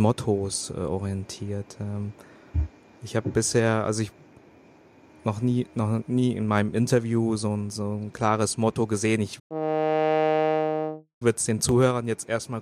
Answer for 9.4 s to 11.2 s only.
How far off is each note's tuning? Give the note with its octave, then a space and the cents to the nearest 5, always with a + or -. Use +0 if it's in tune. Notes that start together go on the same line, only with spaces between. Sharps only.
D#3 +0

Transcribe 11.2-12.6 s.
würde es den Zuhörern jetzt erstmal